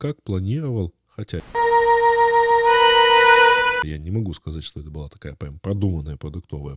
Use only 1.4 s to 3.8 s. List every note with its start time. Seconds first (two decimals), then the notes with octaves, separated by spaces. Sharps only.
1.55 A#4
2.68 B4